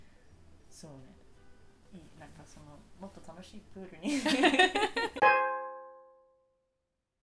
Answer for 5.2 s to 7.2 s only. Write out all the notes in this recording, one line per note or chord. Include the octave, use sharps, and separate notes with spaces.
C5 G#5